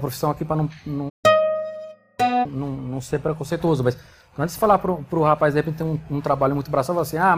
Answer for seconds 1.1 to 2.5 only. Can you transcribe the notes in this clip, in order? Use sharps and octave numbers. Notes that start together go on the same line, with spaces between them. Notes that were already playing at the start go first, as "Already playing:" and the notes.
D#5
B3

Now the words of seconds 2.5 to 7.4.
não, não, ser preconceituoso, mas não adianta falar para o rapaz, de repente tem um, um trabalho muito braçal, assim, ah,